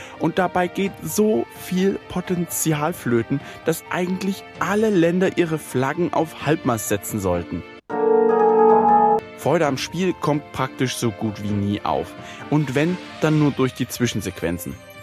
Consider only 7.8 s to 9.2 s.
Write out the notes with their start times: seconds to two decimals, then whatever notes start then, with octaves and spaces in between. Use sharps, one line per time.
7.90 D3 F#3 A#3 A#4
8.29 D3 F#3 A#3 G#4
8.39 G#4
8.49 A4
8.59 G#4
8.69 G2 E3 G#3 G#4
8.88 A4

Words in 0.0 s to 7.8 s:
Und dabei geht so viel Potenzial flöten, dass eigentlich alle Länder ihre Flaggen auf Halbmast setzen sollten.